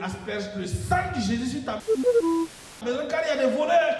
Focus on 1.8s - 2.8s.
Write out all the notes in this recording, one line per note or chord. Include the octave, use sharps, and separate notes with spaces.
A4
C4
B4
A#4
E4